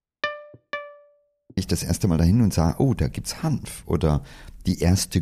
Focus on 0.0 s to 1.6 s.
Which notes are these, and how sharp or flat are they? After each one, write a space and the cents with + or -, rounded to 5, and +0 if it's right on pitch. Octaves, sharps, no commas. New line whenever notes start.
D5 +15
D5 -15